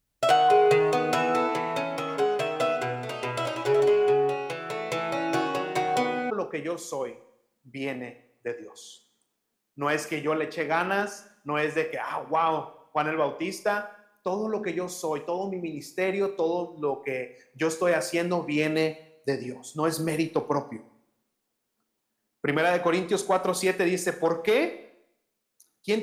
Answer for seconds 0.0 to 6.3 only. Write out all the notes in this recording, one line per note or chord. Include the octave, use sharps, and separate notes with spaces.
E5
D#3 F#5
G#3
D#3
B3
E3 E5
A3
E3
C#4
D#3 E5
G#3 F#5
D#3 E5
B3 E5
B2
A3
D#4
B2
E4
C#4 D#4
E4
C#3 F#4
E4
F#4
G#3
C#3
C#4
E3
A3
E3
C#4
D#3 F#4
F#3
D#3 F#4
B3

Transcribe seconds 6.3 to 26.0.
lo que yo soy viene de Dios. No es que yo le eche ganas, no es de que, ah, wow, Juan el Bautista, todo lo que yo soy, todo mi ministerio, todo lo que yo estoy haciendo viene de Dios, no es mérito propio. Primera de Corintios 4, 7 dice, ¿por qué? ¿Quién